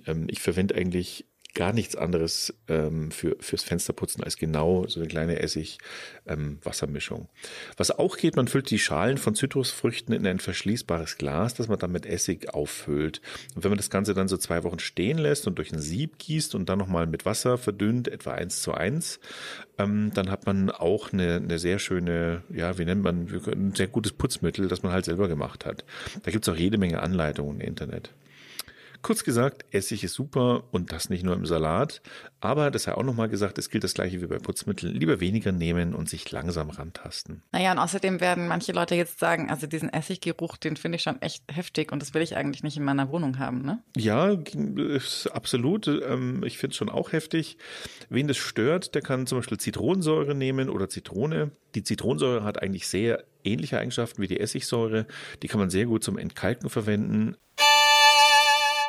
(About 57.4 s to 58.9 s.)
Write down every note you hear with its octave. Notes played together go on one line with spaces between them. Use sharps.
D5 A5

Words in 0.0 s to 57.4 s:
Ähm, ich verwende eigentlich gar nichts anderes ähm, für fürs Fensterputzen als genau so eine kleine Essig-Wassermischung. Ähm, Was auch geht, man füllt die Schalen von Zitrusfrüchten in ein verschließbares Glas, das man dann mit Essig auffüllt. Und wenn man das Ganze dann so zwei Wochen stehen lässt und durch ein Sieb gießt und dann nochmal mit Wasser verdünnt, etwa eins zu eins, ähm, dann hat man auch eine, eine sehr schöne, ja, wie nennt man, ein sehr gutes Putzmittel, das man halt selber gemacht hat. Da gibt's auch jede Menge Anleitungen im Internet. Kurz gesagt, Essig ist super und das nicht nur im Salat. Aber das sei auch nochmal gesagt, es gilt das gleiche wie bei Putzmitteln. Lieber weniger nehmen und sich langsam rantasten. Naja, und außerdem werden manche Leute jetzt sagen, also diesen Essiggeruch, den finde ich schon echt heftig und das will ich eigentlich nicht in meiner Wohnung haben, ne? Ja, absolut. Ähm, ich finde es schon auch heftig. Wen das stört, der kann zum Beispiel Zitronensäure nehmen oder Zitrone. Die Zitronensäure hat eigentlich sehr ähnliche Eigenschaften wie die Essigsäure. Die kann man sehr gut zum Entkalken verwenden.